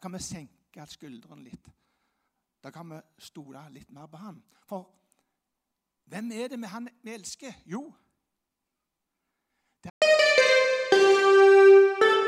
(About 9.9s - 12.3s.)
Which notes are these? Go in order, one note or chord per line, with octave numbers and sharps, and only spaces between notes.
D#5
D5
C5
G4
A4